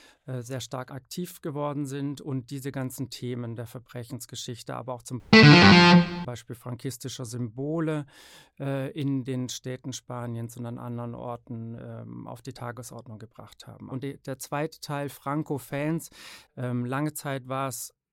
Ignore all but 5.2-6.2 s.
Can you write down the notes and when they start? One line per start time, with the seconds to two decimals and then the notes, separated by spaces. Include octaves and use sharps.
5.33 A3
5.43 D3
5.52 F3
5.62 G2
5.71 F3